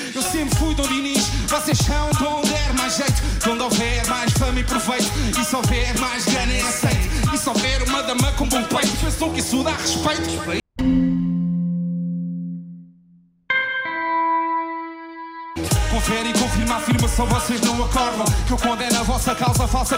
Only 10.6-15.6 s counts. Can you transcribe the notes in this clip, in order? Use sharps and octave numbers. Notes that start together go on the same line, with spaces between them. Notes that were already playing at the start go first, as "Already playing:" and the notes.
F3 C4
C5
E4